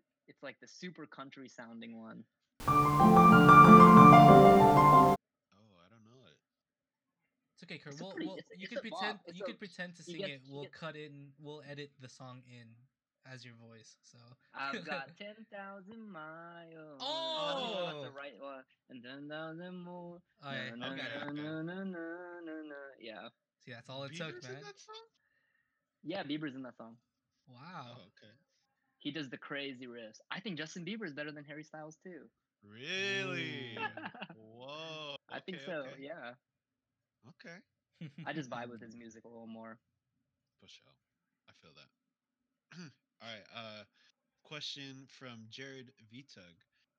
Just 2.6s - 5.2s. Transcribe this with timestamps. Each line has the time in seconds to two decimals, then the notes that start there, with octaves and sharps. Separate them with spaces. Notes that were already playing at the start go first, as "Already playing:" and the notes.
2.68 D3 D6
2.85 C6
3.00 F3 A3 G5
3.16 D6
3.32 D3 F6
3.49 D6
3.64 F3 A3 D6
3.80 C6
3.97 D3 D6
4.13 F5
4.28 G3 C4 D5
4.45 F5
4.60 D3 A5
4.77 C6
4.93 G3 C4 F5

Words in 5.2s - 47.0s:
oh, I don't know it. It's okay, Kurt. It's We'll, pretty- we'll, it's you it's could pretend bop. You a- could pretend to sing get- it. We'll get- cut in. We'll edit the song in as your voice. So I've got ten thousand miles. Oh! that's the right one. And ten thousand more. oh, yeah, Na, okay. okay. na, na, na, na, na, na. Yeah, See, that's all it Bieber's took, in man. that song? yeah. Bieber's in that song. Wow. Oh, okay. He does the crazy riffs. I think Justin Bieber is better than Harry Styles too. Really? Ooh. Whoa. I think so. okay. Yeah. Okay. I just vibe with his music a little more. For sure. I feel that. All right. Uh, question from Jared Vitug.